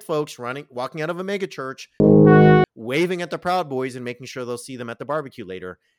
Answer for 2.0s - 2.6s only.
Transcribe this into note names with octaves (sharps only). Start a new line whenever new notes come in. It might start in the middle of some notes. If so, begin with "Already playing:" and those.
Already playing: G#1 G#2 D#3
F#4